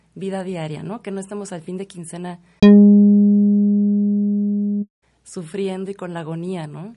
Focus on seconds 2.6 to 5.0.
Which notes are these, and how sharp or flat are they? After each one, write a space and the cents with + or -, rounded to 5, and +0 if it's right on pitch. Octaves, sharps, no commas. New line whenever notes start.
G#3 -25